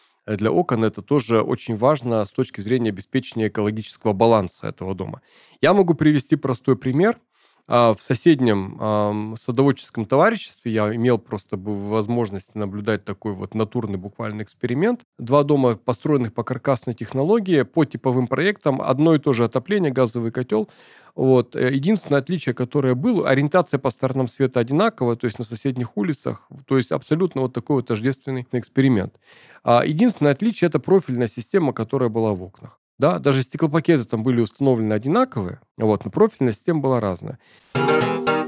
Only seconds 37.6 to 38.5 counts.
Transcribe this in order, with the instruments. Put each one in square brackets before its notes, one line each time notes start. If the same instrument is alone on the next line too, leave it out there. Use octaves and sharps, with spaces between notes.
[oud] C#3 E3 [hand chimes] B3 G4 A#4
[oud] D#3 G3
E3 G#3
D#3 G3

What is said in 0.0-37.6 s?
для окон это тоже очень важно с точки зрения обеспечения экологического баланса этого дома. Я могу привести простой пример– в соседнем садоводческом товариществе я имел просто возможность наблюдать такой вот натурный буквально эксперимент. Два дома, построенных по каркасной технологии, по типовым проектам, одно и то же отопление, газовый котел. Вот. Э, единственное отличие, которое было, ориентация по сторонам света одинаковая, то есть на соседних улицах, то есть абсолютно вот такой вот тождественный эксперимент. А единственное отличие– это профильная система, которая была в окнах. Да, даже стеклопакеты там были установлены одинаковые, вот, но профильная система была разная.